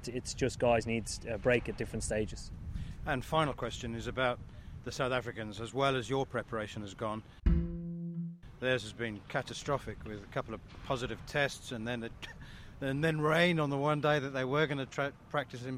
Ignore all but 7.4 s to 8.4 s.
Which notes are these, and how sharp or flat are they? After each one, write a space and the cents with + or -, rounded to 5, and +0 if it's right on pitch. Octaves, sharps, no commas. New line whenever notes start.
F3 -45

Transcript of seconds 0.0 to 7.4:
It's, it's just guys need a break at different stages. And final question is about the South Africans, as well as your preparation has gone.